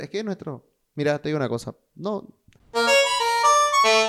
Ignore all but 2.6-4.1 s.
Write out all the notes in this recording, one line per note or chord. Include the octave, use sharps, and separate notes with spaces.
A#3
C#5
B5
A#4
D5
C#6
A3